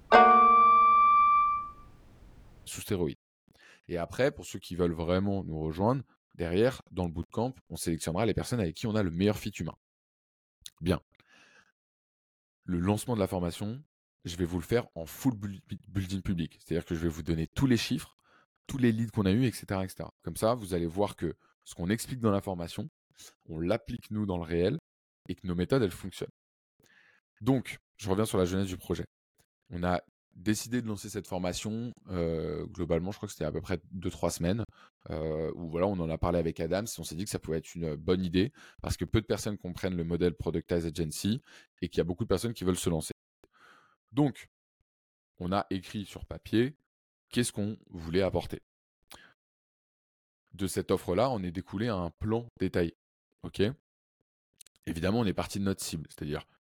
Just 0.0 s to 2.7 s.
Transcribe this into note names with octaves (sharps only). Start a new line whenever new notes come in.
A3 A#3 F#4 D6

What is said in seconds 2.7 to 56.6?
sous stéroïde. Et après, pour ceux qui veulent vraiment nous rejoindre, derrière, dans le bootcamp, on sélectionnera les personnes avec qui on a le meilleur fit humain. Bien. Le lancement de la formation, je vais vous le faire en full building public. C'est-à-dire que je vais vous donner tous les chiffres, tous les leads qu'on a eus, etc., etc. Comme ça, vous allez voir que ce qu'on explique dans la formation, on l'applique nous dans le réel et que nos méthodes, elles fonctionnent. Donc, je reviens sur la jeunesse du projet. On a décidé de lancer cette formation, euh, globalement, je crois que c'était à peu près 2-3 semaines, euh, où voilà, on en a parlé avec Adam, on s'est dit que ça pouvait être une bonne idée, parce que peu de personnes comprennent le modèle Productize Agency, et qu'il y a beaucoup de personnes qui veulent se lancer. Donc, on a écrit sur papier qu'est-ce qu'on voulait apporter? De cette offre-là, on est découlé à un plan détaillé. OK? Évidemment, on est parti de notre cible, c'est-à-dire